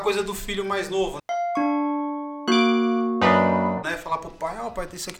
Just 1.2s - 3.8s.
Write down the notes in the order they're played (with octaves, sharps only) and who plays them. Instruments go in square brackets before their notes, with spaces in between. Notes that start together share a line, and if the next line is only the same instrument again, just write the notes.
[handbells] F5
D4 C#6
[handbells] A#3 F#4 [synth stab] D6 F#6
[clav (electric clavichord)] F#2 D4 [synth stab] D#4 B4 B5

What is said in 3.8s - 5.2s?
né? Falar pro pai, ó, oh, pai, isso aqui